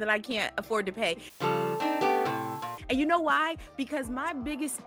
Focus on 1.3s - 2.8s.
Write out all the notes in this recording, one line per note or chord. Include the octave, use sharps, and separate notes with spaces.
C#3 F3 G3 A4
C4 D4 D#4
A3 B3 C#4 G4
A2 C3
A#2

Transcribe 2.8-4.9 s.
And you know why? Because my biggest